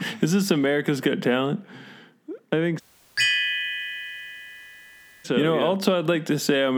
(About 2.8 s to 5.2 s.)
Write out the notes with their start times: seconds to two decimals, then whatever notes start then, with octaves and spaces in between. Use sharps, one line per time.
3.17 G#6 A6 B6 D#7 F#7 G7